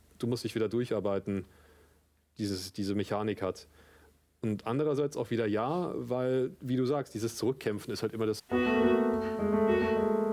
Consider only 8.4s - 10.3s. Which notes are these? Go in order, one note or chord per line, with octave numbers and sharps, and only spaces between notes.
B3 F#4
A3
A#3
A3
G#3
A3
A#3 F#4
A3
G#3